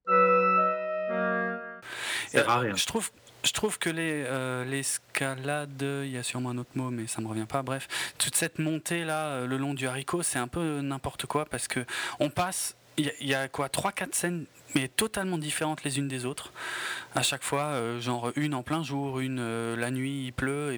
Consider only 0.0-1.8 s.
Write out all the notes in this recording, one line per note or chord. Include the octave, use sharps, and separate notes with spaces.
F#3 B4 E6
D#5
F#3 A#3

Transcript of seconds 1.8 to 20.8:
Je trouve, je trouve que les, euh, l'escalade, il y a sûrement un autre mot, mais ça me revient pas. Bref, toute cette montée là, euh, le long du haricot, c'est un peu n'importe quoi parce que on passe. Il y, a quoi 3-4 scènes, mais totalement différentes les unes des autres. À chaque fois, euh, genre une en plein jour, une la nuit, il pleut, et